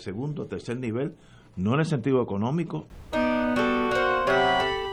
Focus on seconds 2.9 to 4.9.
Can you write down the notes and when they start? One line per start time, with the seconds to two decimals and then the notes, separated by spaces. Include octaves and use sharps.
3.13 B3 D4 D#4
3.56 G3 F#4 A4
3.91 A#3 C5 F#5
4.27 C3 F#3 G4 F#5 B5
4.60 A4